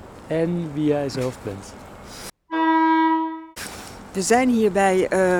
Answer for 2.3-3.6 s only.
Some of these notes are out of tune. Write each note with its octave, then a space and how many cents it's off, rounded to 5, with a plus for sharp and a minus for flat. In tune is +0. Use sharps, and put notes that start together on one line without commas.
E4 -40 B5 -15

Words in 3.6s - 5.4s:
We zijn hier bij uh,